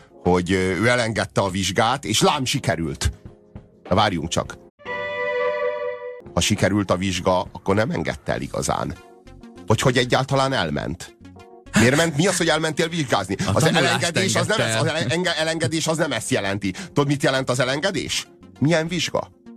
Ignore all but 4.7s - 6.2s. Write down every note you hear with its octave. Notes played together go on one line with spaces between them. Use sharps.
B4 D5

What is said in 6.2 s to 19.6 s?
Ha sikerült a vizsga, akkor nem engedte el igazán vagy hogy egyáltalán elment? Miért ment? Mi az, hogy elmentél vizsgázni? A az elengedés az, nem ez, az elengedés az nem ezt jelenti. Tudod, mit jelent az elengedés? Milyen vizsga?